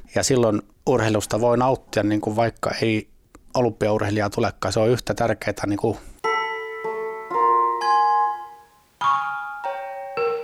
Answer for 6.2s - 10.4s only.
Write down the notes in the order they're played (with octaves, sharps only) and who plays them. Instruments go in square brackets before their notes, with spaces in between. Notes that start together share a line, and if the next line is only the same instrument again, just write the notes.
[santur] A4 [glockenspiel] B5 B6
[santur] A3
F4 A#4
[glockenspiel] G#5 C6 G#6
[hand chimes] G#5 D#6 F6 [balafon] B5 C#6
[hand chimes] C#5 G5 A#5
[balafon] A#4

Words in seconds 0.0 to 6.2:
Ja silloin urheilusta voi nauttia, niin kuin vaikka ei olympiaurheilijaa tulekaan. Se on yhtä tärkeää niin kuin